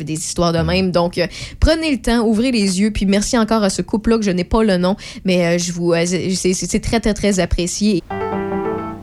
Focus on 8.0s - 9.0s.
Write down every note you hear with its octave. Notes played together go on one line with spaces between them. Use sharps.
G2 G4
A4
E3 G3 G4
E3 G3 G4
A3 A4
G2
A3 A4